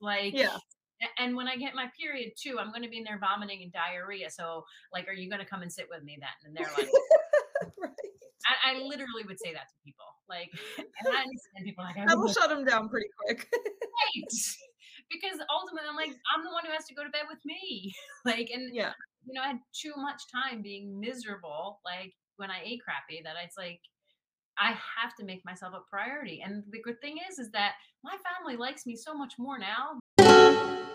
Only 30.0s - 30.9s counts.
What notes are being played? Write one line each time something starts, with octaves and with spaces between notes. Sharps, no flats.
C#4 F#4 G4 A4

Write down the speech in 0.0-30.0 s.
Like, yeah. And when I get my period too, I'm going to be in there vomiting and diarrhea. So, like, are you going to come and sit with me then? And they're like, right. I, I, literally would say that to people. Like, and, I, people like, I will shut them down pretty quick. right. Because ultimately, I'm like, I'm the one who has to go to bed with me. like, and yeah, you know, I had too much time being miserable. Like when I ate crappy, that it's like, I have to make myself a priority. And the good thing is, is that my family likes me so much more now